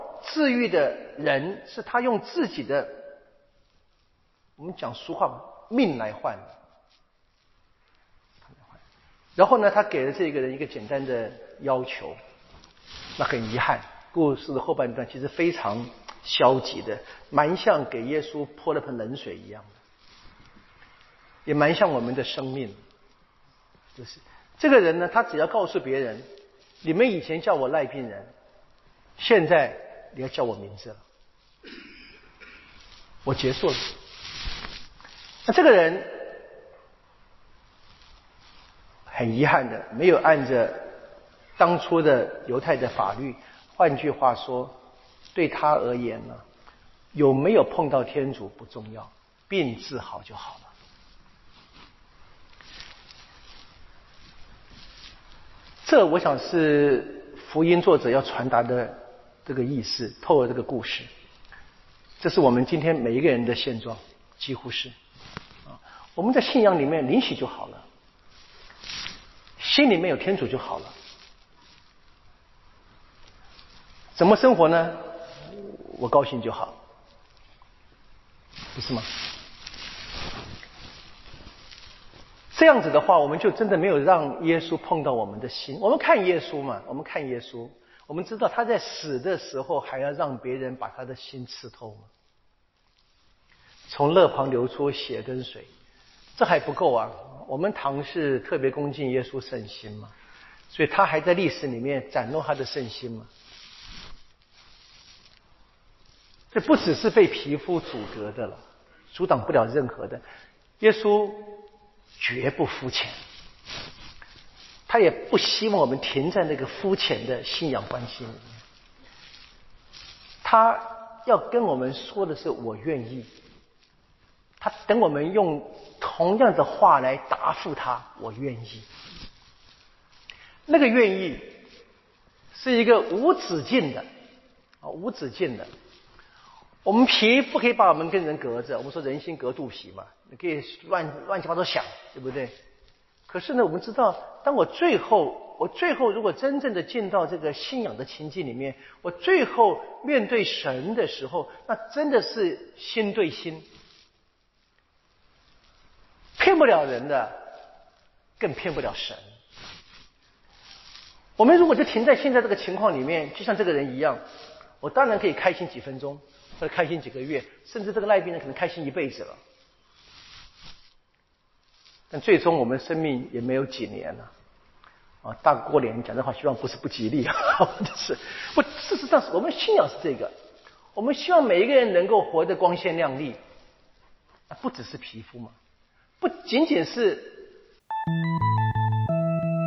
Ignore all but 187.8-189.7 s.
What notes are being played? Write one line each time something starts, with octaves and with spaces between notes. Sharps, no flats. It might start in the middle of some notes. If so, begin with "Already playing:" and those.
A5
E3 A5
B5
A2 B5
A5
A2 A5
A5
E3 E5
E3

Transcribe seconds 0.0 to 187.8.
治愈的人，是他用自己的，我们讲俗话，命来换。然后呢，他给了这个人一个简单的要求，那很遗憾，故事的后半段其实非常消极的，蛮像给耶稣泼了盆冷水一样的，也蛮像我们的生命，就是这个人呢，他只要告诉别人，你们以前叫我赖病人，现在你要叫我名字了，我结束了。那这个人。很遗憾的，没有按着当初的犹太的法律。换句话说，对他而言呢，有没有碰到天主不重要，病治好就好了。这我想是福音作者要传达的这个意思，透过这个故事，这是我们今天每一个人的现状，几乎是啊，我们在信仰里面灵洗就好了，心里面有天主就好了。怎么生活呢？我高兴就好，不是吗？这样子的话，我们就真的没有让耶稣碰到我们的心。我们看耶稣嘛，我们看耶稣，我们知道他在死的时候还要让别人把他的心刺透嘛，从肋旁流出血跟水，这还不够啊！我们唐是特别恭敬耶稣圣心嘛，所以他还在历史里面展露他的圣心嘛。这不只是被皮肤阻隔的了，阻挡不了任何的。耶稣绝不肤浅，他也不希望我们停在那个肤浅的信仰关系里面。他要跟我们说的是“我愿意”，他等我们用同样的话来答复他“我愿意”。那个愿意是一个无止境的啊，无止境的。我们皮不可以把我们跟人隔着，我们说人心隔肚皮嘛，你可以乱乱七八糟想，对不对？可是呢，我们知道，当我最后，我最后如果真正的进到这个信仰的情境里面，我最后面对神的时候，那真的是心对心，骗不了人的，更骗不了神。我们如果就停在现在这个情况里面，就像这个人一样，我当然可以开心几分钟。或者开心几个月，甚至这个赖病人可能开心一辈子了。但最终我们生命也没有几年了。啊，大过年讲这话，希望不是不吉利啊，就是不。事实上，我们信仰是这个，我们希望每一个人能够活得光鲜亮丽。不只是皮肤嘛，不仅仅是